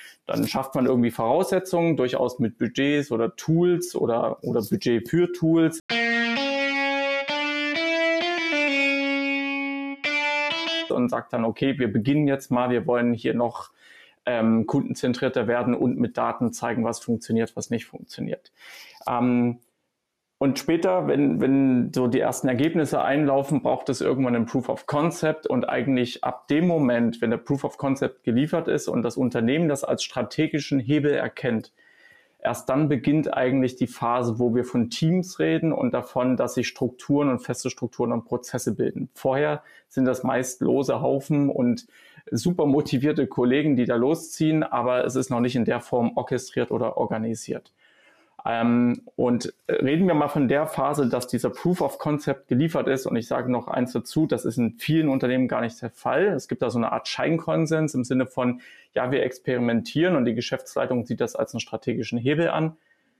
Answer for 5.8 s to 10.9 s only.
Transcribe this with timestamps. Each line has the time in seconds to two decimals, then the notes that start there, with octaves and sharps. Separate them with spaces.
5.91 A#3
6.37 C#4
7.30 D4
7.76 E4
8.21 F4
8.37 E4
8.52 D4
8.68 C#4
10.06 D4
10.52 E4
10.67 E4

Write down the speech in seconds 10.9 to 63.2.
und sagt dann, okay, wir beginnen jetzt mal, wir wollen hier noch ähm, kundenzentrierter werden und mit Daten zeigen, was funktioniert, was nicht funktioniert. Ähm, und später, wenn, wenn so die ersten Ergebnisse einlaufen, braucht es irgendwann ein Proof of Concept. Und eigentlich ab dem Moment, wenn der Proof of Concept geliefert ist und das Unternehmen das als strategischen Hebel erkennt, erst dann beginnt eigentlich die Phase, wo wir von Teams reden und davon, dass sich Strukturen und feste Strukturen und Prozesse bilden. Vorher sind das meist lose Haufen und super motivierte Kollegen, die da losziehen, aber es ist noch nicht in der Form orchestriert oder organisiert. Ähm, und reden wir mal von der Phase, dass dieser Proof of Concept geliefert ist. Und ich sage noch eins dazu, das ist in vielen Unternehmen gar nicht der Fall. Es gibt da so eine Art Scheinkonsens im Sinne von, ja, wir experimentieren und die Geschäftsleitung sieht das als einen strategischen Hebel an.